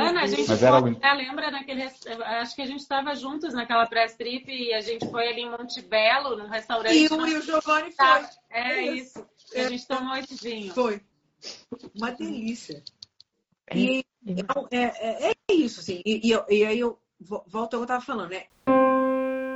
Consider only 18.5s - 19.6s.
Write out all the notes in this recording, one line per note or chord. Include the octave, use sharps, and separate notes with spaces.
C4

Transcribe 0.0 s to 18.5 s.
Ana, a gente Mas era foi, algum- é, lembra naquele, acho que a gente estava juntos naquela press trip e a gente foi ali em Monte Belo, num restaurante. E o, e o Giovanni Tá, foi. É isso. E a gente tomou esse vinho. Foi. Uma delícia. E é, é- é isso, assim. E, e e aí eu vo- volto ao que eu estava falando, né?